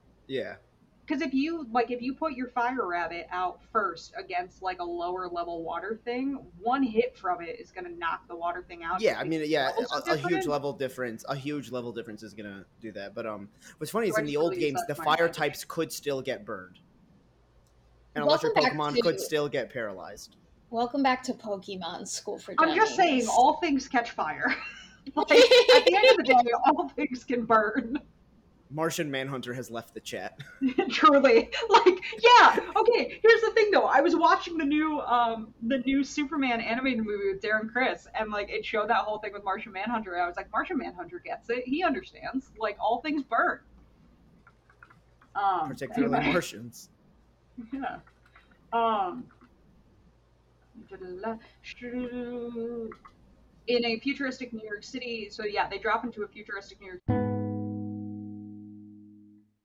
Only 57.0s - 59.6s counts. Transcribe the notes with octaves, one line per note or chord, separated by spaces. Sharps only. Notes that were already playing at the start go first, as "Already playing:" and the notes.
G#2 B3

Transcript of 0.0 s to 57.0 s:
Yeah. Because if you like, if you put your fire rabbit out first against like a lower level water thing, one hit from it is going to knock the water thing out. Yeah, I mean, yeah, a, a huge level difference. A huge level difference is gonna do that. But um, what's funny is I in the old games, the fire magic. types could still get burned, and Welcome electric Pokemon to- could still get paralyzed. Welcome back to Pokemon School for I'm just saying, all things catch fire. like, at the end of the day, all things can burn. Martian Manhunter has left the chat. Truly, like, yeah. Okay, here's the thing, though. I was watching the new, um, the new Superman animated movie with Darren Criss, and like, it showed that whole thing with Martian Manhunter. And I was like, Martian Manhunter gets it. He understands. Like, all things burn. Um, particularly anyway. Martians. Yeah. Um. In a futuristic New York City, so yeah, they drop into a futuristic New York